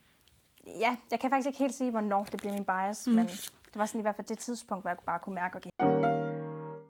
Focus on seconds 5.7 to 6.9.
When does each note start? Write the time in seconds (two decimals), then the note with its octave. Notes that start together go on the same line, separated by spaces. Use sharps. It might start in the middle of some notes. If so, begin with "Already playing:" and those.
5.79 D#3 G3 A#3 C#4 F#5
6.03 F5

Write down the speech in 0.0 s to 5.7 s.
ja, jeg kan faktisk ikke helt sige, hvornår det blev min bias, mm. men det var sådan i hvert fald det tidspunkt, hvor jeg bare kunne mærke, okay,